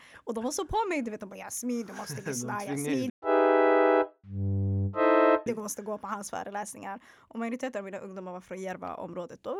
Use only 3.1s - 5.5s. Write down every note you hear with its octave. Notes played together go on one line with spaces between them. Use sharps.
D#4 G4 G#4 B4 E5
G2
D#4 E4 A4 C5 D#5 E5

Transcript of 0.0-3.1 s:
Och de var så på mig, du vet, de bara Jasmin, du måste lyssna, Jasmin,